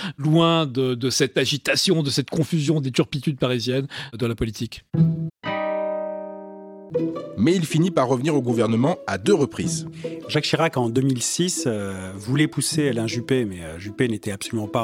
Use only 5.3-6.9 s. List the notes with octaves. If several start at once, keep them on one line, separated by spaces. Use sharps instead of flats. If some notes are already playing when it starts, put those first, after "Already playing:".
G3 D#4 B5